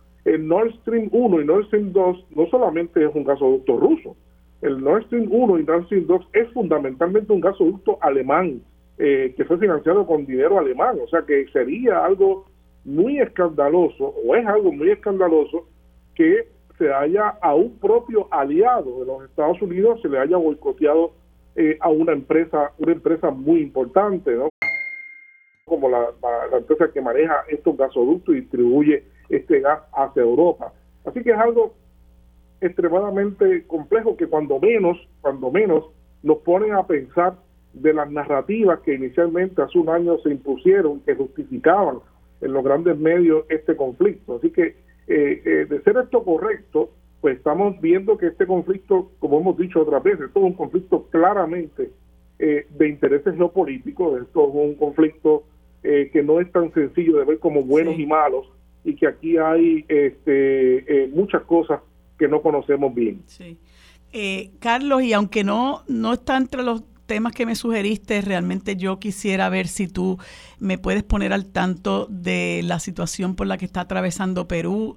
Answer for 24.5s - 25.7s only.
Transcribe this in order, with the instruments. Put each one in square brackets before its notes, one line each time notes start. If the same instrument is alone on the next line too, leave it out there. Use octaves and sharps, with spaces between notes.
[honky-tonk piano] C7